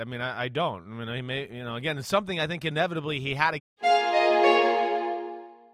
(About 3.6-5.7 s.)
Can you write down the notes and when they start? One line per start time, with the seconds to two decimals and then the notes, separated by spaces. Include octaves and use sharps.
3.83 A#3 F4 G#4 F5
4.13 D#5
4.43 C#5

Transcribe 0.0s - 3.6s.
I mean, I, I don't. I mean, he may, you know, again, it's something I think inevitably he had to